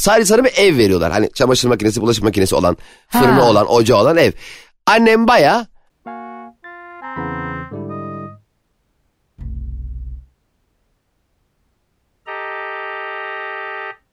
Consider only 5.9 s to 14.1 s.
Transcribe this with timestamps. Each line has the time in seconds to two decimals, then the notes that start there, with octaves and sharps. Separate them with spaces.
6.06 A#3 F#4 F5 G#5
6.64 F4 A6
7.02 C4 G#5 A#5
7.16 E2 C#3 E3 F#5 A#5 B5
7.71 G#2 D3 G3 E4
7.90 D#5
9.38 F1 B1
12.27 G4 A4 D#5 A#5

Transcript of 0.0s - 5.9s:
Sadece sana bir ev veriyorlar. Hani çamaşır makinesi, bulaşık makinesi olan, fırını Ha. olan, ocağı olan ev. Annem baya